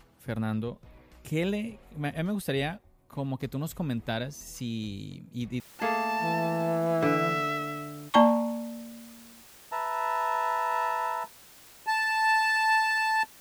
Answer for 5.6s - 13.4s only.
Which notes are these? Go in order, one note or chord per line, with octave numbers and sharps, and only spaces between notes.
A3 A#3 G#4 A5
E3
D3 E5
A#3 D5 A5 A#5 C#6
B4 E5 A5 A#5
A5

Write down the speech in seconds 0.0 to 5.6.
Fernando, ¿qué le, me- a mí me gustaría como que tú nos comentaras si, y, y